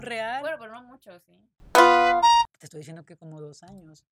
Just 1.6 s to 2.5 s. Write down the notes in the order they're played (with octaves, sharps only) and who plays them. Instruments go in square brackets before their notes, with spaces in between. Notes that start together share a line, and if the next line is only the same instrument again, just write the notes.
[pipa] B3 F4 [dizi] B4
[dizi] A#5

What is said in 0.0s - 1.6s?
Real. Bueno, pero no mucho, sí.